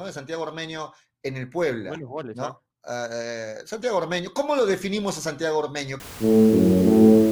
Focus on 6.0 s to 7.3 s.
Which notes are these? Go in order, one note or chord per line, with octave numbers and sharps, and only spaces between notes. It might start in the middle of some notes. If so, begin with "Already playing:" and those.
A2
F#2
A2